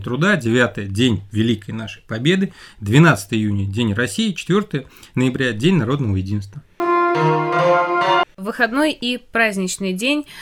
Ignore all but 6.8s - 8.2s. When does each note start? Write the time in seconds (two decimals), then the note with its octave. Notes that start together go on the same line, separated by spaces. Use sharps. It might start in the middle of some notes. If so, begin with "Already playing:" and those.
Already playing: F4
7.15 D#3 F4
7.52 E3
7.59 F3
8.01 F#3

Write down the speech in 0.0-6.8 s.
труда, 9– День Великой нашей Победы, 12 июня– День России, 4 ноября– День народного единства.